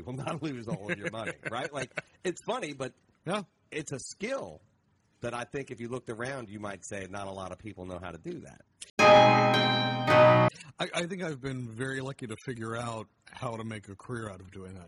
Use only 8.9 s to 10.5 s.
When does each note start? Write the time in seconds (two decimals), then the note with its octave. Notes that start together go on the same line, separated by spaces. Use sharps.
8.99 B2 G#3 C4 D#4 G#5
9.54 G5
10.07 B2 F#3 B3 D#4